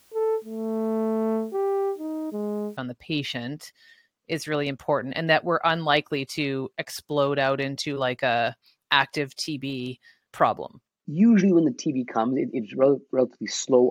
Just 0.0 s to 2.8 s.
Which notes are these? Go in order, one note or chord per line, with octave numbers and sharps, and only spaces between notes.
A4
A3
G4
D#4
G#3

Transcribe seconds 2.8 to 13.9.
on the patient is really important and that we're unlikely to explode out into like a active TB problem. Usually when the TB comes, it, it's rel- relatively slow